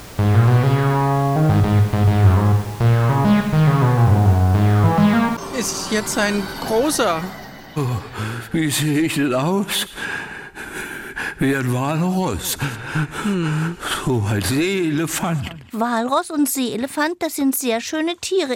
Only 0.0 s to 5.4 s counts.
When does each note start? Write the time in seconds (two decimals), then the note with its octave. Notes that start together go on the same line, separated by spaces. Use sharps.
0.19 G#2
0.34 A#2
0.48 B2
0.63 C#3
1.36 D#3
1.49 G#2
1.64 G#2
1.93 G#2
2.07 G#2
2.23 F#2
2.37 G#2
2.80 A#2
3.09 C#3
3.25 G#3
3.53 D#3
3.67 C#3
3.82 B2
3.97 A#2
4.06 F#2
4.11 G#2
4.25 F#2
4.54 G#2
4.84 E3
4.98 G#3
5.13 A#3